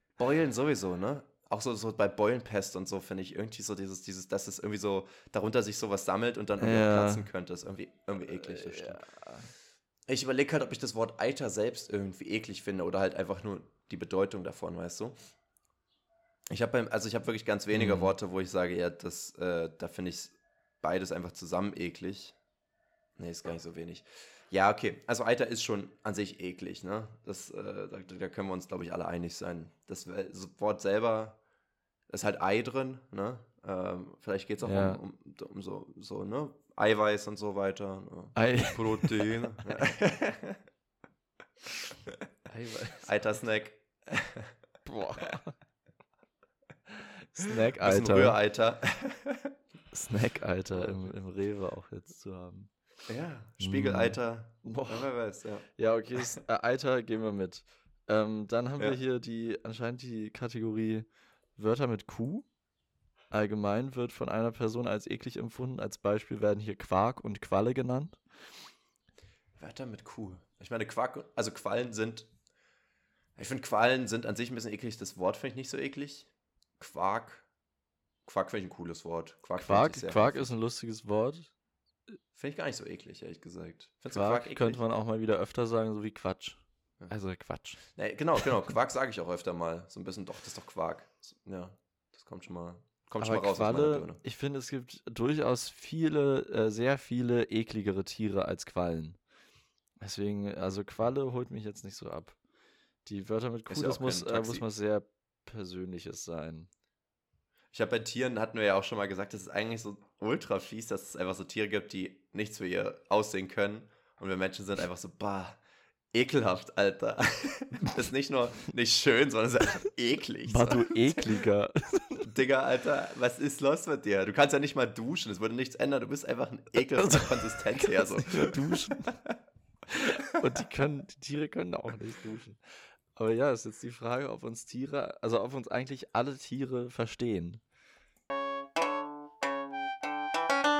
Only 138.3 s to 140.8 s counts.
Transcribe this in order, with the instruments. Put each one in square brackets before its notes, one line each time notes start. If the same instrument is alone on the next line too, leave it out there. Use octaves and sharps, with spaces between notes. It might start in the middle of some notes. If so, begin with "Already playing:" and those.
Already playing: [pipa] C#3 [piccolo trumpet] C#5
[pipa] E3
[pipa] D3 [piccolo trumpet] C#5
[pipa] C#3 [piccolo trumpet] C#5
[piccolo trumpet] G5
[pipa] D3 [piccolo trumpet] G5
[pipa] E3
C#4
D4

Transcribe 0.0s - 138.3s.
Beulen sowieso, ne? Auch so, so bei Beulenpest und so finde ich irgendwie so dieses, dieses, dass es irgendwie so darunter sich sowas sammelt und dann irgendwie Ja. platzen könnte, ist irgendwie, irgendwie eklig, das stimmt. Ich überlege halt, ob ich das Wort Eiter selbst irgendwie eklig finde oder halt einfach nur die Bedeutung davon, weißt du? Ich habe beim, also ich habe wirklich ganz wenige Mhm. Worte, wo ich sage, ja, das, äh, da finde ich beides einfach zusammen eklig. Nee, ist gar nicht so wenig. Ja, okay. Also Eiter ist schon an sich eklig, ne? Das, äh, da, da können wir uns, glaube ich, alle einig sein. Das, das Wort selber ist halt Ei drin, ne? Ähm, vielleicht geht es auch Ja. um, um, um so, so, ne? Eiweiß und so weiter. Ne? Ei Protein. Eiweiß. Eiter-Snack. Boah. Snack, Alter. Rühreiter. Snack, Alter, im, im Rewe auch jetzt zu haben. ja, Spiegeleiter. Boah. Ja, wer weiß, ja. Ja, okay, das, äh, Alter, gehen wir mit. Ähm, dann haben Ja. wir hier die, anscheinend die Kategorie Wörter mit Q. Allgemein wird von einer Person als eklig empfunden. Als Beispiel werden hier Quark und Qualle genannt. Wörter mit Kuh. Ich meine, Quark, also Quallen sind. Ich finde, Quallen sind an sich ein bisschen eklig. Das Wort finde ich nicht so eklig. Quark. Quark finde ich ein cooles Wort. Quark, Quark, Quark ist ein lustiges Wort. Finde ich gar nicht so eklig, ehrlich gesagt. Findest Quark, Quark eklig? könnte man auch mal wieder öfter sagen, so wie Quatsch. Also Quatsch. Nee, genau, genau. Quark sage ich auch öfter mal. So ein bisschen, doch, das ist doch Quark. Ja, das kommt schon mal, kommt schon Aber mal raus Qualle, ich finde, es gibt durchaus viele, äh, sehr viele ekligere Tiere als Quallen. Deswegen, also Qualle holt mich jetzt nicht so ab. Die Wörter mit ja das muss, äh, muss mal sehr Persönliches sein. Ich habe bei Tieren, hatten wir ja auch schon mal gesagt, das ist eigentlich so ultra fies, dass es einfach so Tiere gibt, die nichts für ihr Aussehen können. Und wir Menschen sind einfach so, bah, ekelhaft, Alter. Das ist nicht nur nicht schön, sondern es ist einfach eklig. War du ekliger. Digga, Alter, was ist los mit dir? Du kannst ja nicht mal duschen, es würde nichts ändern. Du bist einfach ein Ekel von der Konsistenz her. So. duschen. Und die können, die Tiere können auch nicht duschen. Aber ja, ist jetzt die Frage, ob uns Tiere, also ob uns eigentlich alle Tiere verstehen.